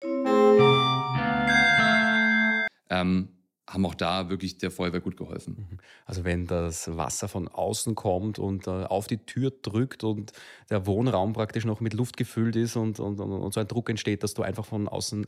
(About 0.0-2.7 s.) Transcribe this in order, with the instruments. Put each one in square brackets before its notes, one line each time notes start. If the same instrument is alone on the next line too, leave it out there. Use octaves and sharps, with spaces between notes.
[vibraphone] C4 E4 C#5
[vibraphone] A3 G#4 [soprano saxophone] C4
[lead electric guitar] C3 [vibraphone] F#5 A#5 [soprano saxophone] D6
[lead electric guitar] D2 B3 [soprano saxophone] F5
[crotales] G6 G#6 C7
[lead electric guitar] A3 E5